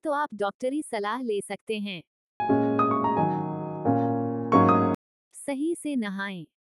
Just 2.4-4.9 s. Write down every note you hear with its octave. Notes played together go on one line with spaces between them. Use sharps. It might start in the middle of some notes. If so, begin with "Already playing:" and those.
Already playing: G#5
A#2 G#3 C#4
D#6
C#6
A#5
D#3 F#3 D#4 G#5
A#2 A#3 C#4
G#2 F#3 A#3 C#4 C#6
D#6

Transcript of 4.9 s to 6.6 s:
सही से नहाएँ।